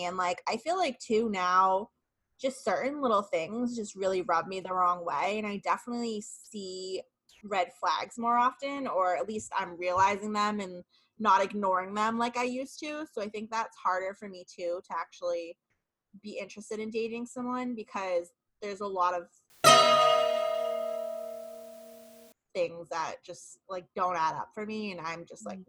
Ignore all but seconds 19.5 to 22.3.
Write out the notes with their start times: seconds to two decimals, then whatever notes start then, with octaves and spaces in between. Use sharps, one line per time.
19.64 A#3 D#5 E5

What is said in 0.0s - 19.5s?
And like, I feel like too now, just certain little things just really rub me the wrong way. And I definitely see red flags more often, or at least I'm realizing them and not ignoring them like I used to. So I think that's harder for me too to actually be interested in dating someone because there's a lot of